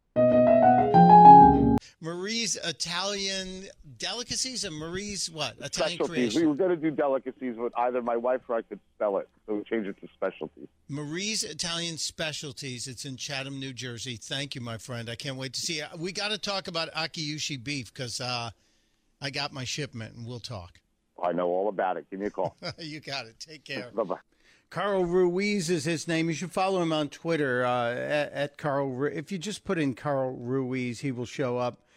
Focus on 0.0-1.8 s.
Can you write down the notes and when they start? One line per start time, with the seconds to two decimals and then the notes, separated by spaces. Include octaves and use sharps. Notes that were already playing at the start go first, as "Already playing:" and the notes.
0.16 B2 D#5
0.31 B2 D#5
0.47 B2 E5
0.62 B2 F#5
0.78 G#3 F5
0.94 F3 G5
1.09 G#3 G#5
1.25 C#3 G#5
1.40 C2 G5
1.56 A#2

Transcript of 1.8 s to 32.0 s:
Marie's Italian delicacies and Marie's what Italian Specialties. We were going to do delicacies, but either my wife or I could spell it, so we changed it to specialties. Marie's Italian Specialties. It's in Chatham, New Jersey. Thank you, my friend. I can't wait to see you. We got to talk about Akaushi beef because uh, I got my shipment, and we'll talk. I know all about it. Give me a call. you got it. Take care. bye bye. Carl Ruiz is his name. You should follow him on Twitter uh, at, at Carl. Ru- If you just put in Carl Ruiz, he will show up.